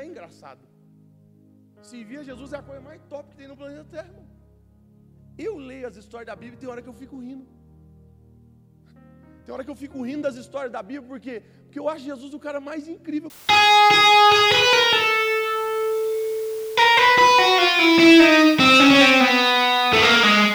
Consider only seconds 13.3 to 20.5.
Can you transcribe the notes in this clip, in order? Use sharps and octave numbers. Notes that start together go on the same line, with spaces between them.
G#4
G#4
G#4
B4
A#4
A4
A#4
B4
B4
F#4
F4
E4
E4
D#4
C4
C#4
C#4
C4
B3
A3
A#3
G#3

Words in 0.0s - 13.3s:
é engraçado. Servir a Jesus é a coisa mais top que tem no planeta Terra. Eu leio as histórias da Bíblia e tem hora que eu fico rindo. Tem hora que eu fico rindo das histórias da Bíblia, porque, porque eu acho Jesus o cara mais incrível